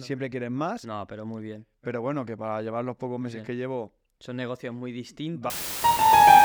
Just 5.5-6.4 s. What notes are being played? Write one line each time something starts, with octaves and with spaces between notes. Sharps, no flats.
A#5
A5
G#5
G5